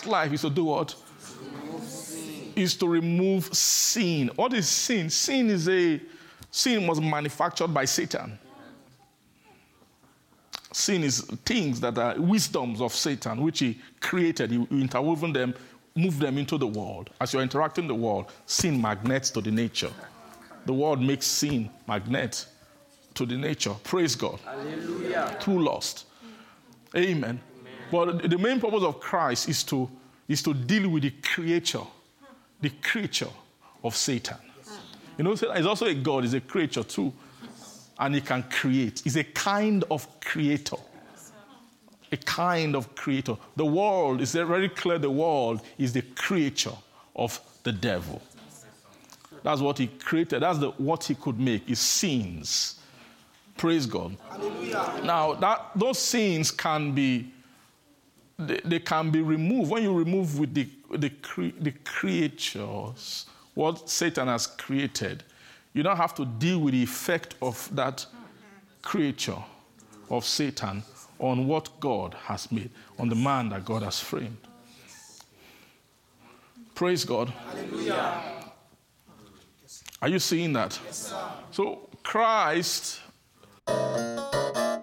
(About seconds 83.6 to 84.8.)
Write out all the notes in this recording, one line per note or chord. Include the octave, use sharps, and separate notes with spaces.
A2 C3 G3 D#4
A#2 F5
C#4
C#2 C#3 D4 A#4 B4 B5
A#3 D#4 F4 G#4 D5 E5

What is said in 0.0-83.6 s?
life is to do what? Is to remove sin. What is sin? Sin is a sin was manufactured by Satan. Sin is things that are wisdoms of Satan, which he created. He interwoven them, moved them into the world. As you're interacting the world, sin magnets to the nature. The world makes sin magnet to the nature. Praise God. Hallelujah. Through lust. Amen. But the main purpose of Christ is to, is to deal with the creature, the creature of Satan. You know, Satan is also a God, he's a creature too. And he can create. He's a kind of creator. A kind of creator. The world is very clear the world is the creature of the devil. That's what he created. That's the, what he could make. His sins. Praise God. Hallelujah. Now that those sins can be they, they, can be removed when you remove with the the, cre- the creatures what Satan has created. You don't have to deal with the effect of that creature of Satan on what God has made, on the man that God has framed. Praise God. Hallelujah. Are you seeing that? Yes, so Christ